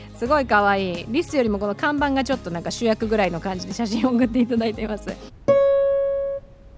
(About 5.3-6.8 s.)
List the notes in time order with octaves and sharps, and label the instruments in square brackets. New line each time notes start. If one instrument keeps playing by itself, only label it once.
[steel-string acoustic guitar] C#5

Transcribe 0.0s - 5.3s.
すごい可愛い。リスよりもこの看板がちょっとなんか主役ぐらいの感じで写真を送っていただいています。